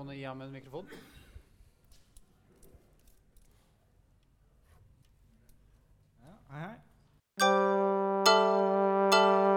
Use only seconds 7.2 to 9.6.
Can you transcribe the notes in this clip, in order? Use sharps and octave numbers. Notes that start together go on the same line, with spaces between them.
G3 C5 G5 D6 G6
A4 E5 A5 D6 F6
A4 E5 A5 D6 F6